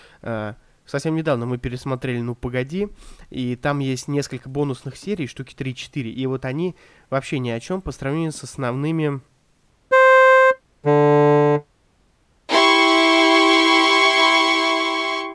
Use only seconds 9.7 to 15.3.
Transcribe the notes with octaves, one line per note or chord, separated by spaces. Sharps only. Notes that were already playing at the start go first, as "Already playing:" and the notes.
C5
D3
E4 G4 C6 C#6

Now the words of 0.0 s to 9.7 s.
Э, совсем недавно мы пересмотрели «Ну, погоди», и там есть несколько бонусных серий, штуки 3-4, и вот они вообще ни о чем по сравнению с основными